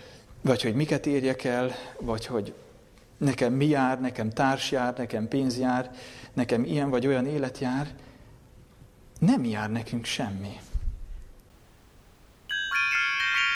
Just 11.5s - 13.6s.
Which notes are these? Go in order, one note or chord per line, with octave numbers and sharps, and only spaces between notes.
G6 G#6 F#7
C#6 F6 G#6 A6 D7 D#7
F6 A6 C7 C#7 E7
G6 A#6 G7
C#6 B6 C#7 D7 F7 G7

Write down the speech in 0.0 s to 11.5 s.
vagy hogy miket érjek el, vagy hogy nekem mi jár, nekem társ jár, nekem pénz jár, nekem ilyen vagy olyan élet jár, nem jár nekünk semmi.